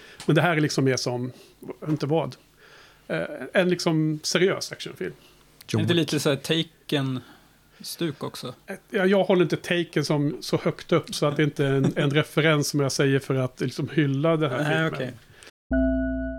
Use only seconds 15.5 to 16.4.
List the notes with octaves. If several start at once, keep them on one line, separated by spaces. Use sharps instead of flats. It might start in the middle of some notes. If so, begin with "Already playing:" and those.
A#1 C4 E5 F#6